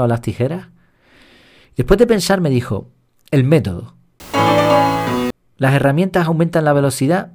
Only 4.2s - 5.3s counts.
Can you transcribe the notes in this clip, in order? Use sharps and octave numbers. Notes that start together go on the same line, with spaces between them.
A2 E3 C#4 C#5
D4 D5
D4 D5
C#4 C#5
B2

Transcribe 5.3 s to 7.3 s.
Las herramientas aumentan la velocidad,